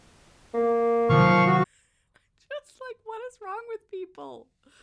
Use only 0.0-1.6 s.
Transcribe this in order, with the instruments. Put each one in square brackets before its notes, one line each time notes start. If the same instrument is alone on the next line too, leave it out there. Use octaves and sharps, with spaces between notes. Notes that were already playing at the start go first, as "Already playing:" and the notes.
[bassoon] A#3
[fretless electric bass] C3 D#3 F#3 [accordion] F3 F5 C#6
[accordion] F#4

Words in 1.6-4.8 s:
just like what is wrong with people?